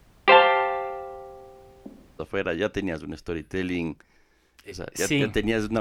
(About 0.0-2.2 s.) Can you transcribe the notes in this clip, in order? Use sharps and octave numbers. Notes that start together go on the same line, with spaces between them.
G4 C5 F5 A5